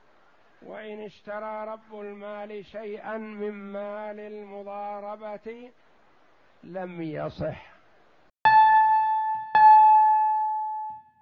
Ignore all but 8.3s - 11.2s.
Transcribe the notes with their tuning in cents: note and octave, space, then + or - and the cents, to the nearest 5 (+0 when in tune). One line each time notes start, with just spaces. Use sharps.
A5 -15
A5 -35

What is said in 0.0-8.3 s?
وإن اشترى رب المال شيئا من مال المضاربة لم يصح.